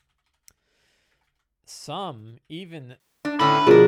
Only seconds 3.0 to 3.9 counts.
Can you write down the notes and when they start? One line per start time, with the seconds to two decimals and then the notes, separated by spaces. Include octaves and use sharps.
3.25 D4
3.40 A2 D3 C#4 B4 B5
3.67 B2 F3 D4 G#4 A#4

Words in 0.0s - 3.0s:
Some even